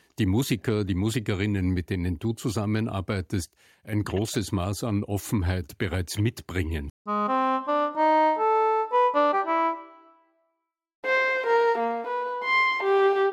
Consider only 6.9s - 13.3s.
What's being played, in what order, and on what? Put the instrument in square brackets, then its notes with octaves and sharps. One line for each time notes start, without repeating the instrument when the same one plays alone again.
[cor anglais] G#3
C4
D4
D#4
A4
B4
D4
G4
E4
[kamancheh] C5
A#4
A#3
B4
C6
G4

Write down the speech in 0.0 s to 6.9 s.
die Musiker, die Musikerinnen, mit denen du zusammenarbeitest, ein großes Maß an Offenheit bereits mitbringen,